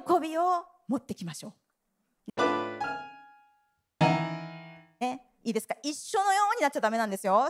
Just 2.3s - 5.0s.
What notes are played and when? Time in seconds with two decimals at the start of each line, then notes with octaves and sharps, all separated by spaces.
2.37 A2 D4 F4 B4 D6
2.80 G#5 F6
4.01 D#3 E3 D#5 F#5 A#5